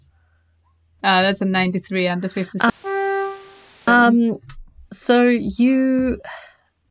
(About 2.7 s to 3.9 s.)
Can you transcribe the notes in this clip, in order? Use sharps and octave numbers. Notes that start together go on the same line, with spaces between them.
G4